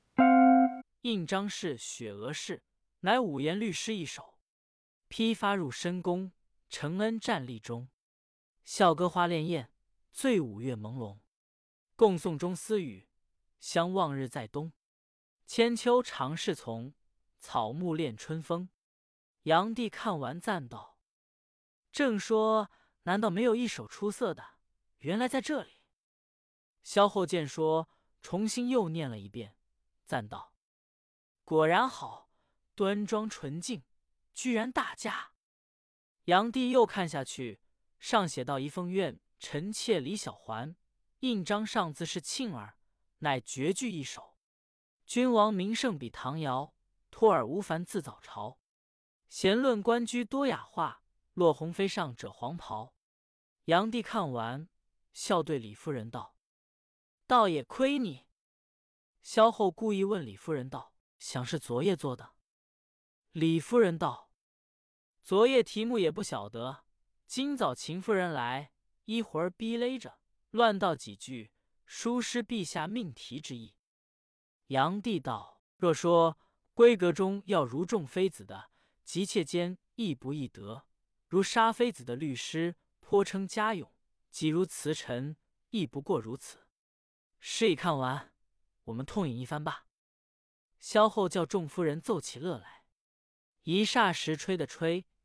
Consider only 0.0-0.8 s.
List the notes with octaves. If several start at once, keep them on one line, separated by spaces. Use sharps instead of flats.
C4 F5 F#5